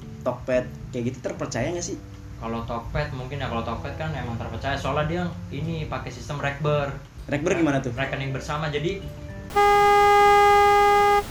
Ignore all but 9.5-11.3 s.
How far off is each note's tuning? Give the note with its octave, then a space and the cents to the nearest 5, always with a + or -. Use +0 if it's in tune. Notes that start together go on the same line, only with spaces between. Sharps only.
G#4 -30